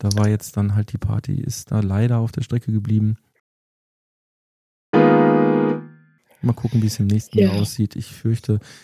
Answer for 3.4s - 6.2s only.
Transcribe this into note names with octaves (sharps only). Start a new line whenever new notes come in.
D#3 G#3 A#3 B3 F4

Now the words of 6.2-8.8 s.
Mal gucken, wie es im nächsten Jahr aussieht. Ich fürchte,